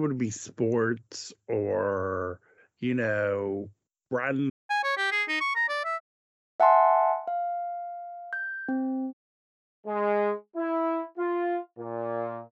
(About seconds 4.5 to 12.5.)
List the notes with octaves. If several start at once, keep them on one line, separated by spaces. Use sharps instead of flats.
G#5
C#5
G4
G#4
D#4
C#6
A#5
D5
E5
E5 F#5 G#5 A5 C6
F5
G6
C4
G#3
E4
F4
A#2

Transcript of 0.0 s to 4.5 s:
would be sports or, you know, riding